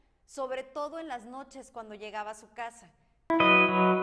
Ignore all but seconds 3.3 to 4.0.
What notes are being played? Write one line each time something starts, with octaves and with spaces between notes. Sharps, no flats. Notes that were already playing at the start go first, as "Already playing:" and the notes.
Already playing: E4
F#3 B4 D#5
F#3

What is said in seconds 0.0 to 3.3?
sobre todo en las noches cuando llegaba a su casa.